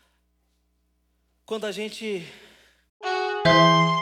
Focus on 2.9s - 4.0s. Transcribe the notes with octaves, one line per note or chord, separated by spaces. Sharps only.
F#4 G#4
E3 C5 E5 C6 G6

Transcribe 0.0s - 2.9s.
quando a gente